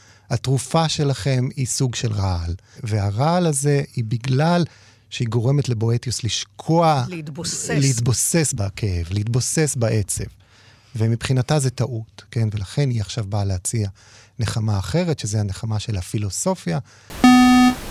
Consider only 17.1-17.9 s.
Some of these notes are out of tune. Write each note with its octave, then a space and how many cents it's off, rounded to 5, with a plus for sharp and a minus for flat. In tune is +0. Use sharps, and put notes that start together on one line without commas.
B3 +25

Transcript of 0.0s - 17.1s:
התרופה שלכם היא סוג של רעל, והרעל הזה היא בגלל שהיא גורמת לבואטיוס לשקוע... להתבוסס. להתבוסס בכאב, להתבוסס בעצב. ומבחינתה זה טעות, כן? ולכן היא עכשיו באה להציע נחמה אחרת, שזה הנחמה של הפילוסופיה,